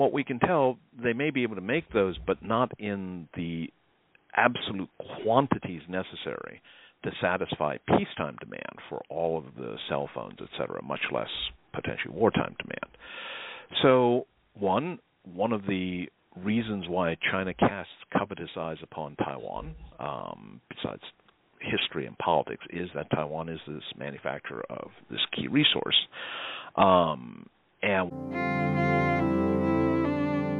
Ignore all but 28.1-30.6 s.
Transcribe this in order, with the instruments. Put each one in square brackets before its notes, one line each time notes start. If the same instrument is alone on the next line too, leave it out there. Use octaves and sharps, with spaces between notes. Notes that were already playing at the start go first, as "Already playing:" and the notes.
Already playing: [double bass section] F2 D3 G3 C4
[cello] F4
F4
E4
E4
D4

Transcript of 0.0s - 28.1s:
what we can tell, they may be able to make those, but not in the absolute quantities necessary to satisfy peacetime demand for all of the cell phones, et cetera, much less potentially wartime demand. So one, one of the reasons why China casts covetous eyes upon Taiwan, um, besides history and politics, is that Taiwan is this manufacturer of this key resource. Um, and